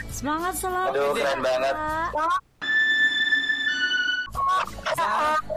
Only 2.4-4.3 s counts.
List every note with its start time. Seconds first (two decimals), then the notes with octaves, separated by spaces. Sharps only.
2.62 A6
3.70 F#6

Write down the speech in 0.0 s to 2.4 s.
Semangat selalu. Aduh, keren banget.